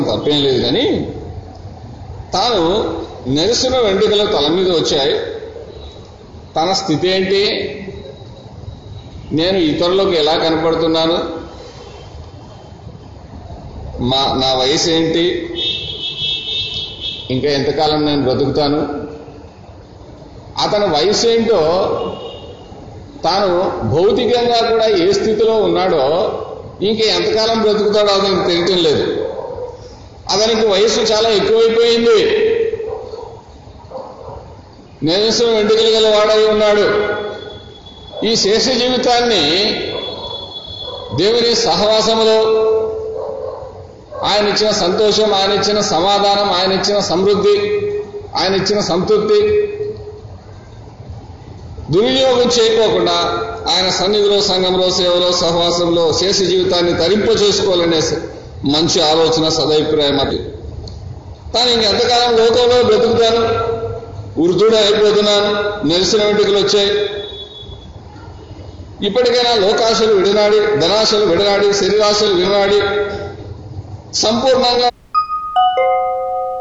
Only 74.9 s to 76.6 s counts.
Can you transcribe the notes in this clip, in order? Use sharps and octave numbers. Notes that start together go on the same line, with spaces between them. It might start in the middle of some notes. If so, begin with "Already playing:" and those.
D#6
F#5
C5